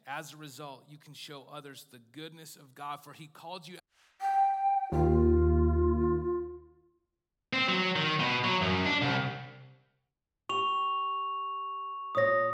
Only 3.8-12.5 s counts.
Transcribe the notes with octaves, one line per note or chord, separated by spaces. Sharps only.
G5
D#2 F4
C4
F#3
D#3
B2
F#3
F#2
D4
C2
G4 C#6 F7
A#2 C#5 D#6 A#6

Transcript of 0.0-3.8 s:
As a result, you can show others the goodness of God, for He called you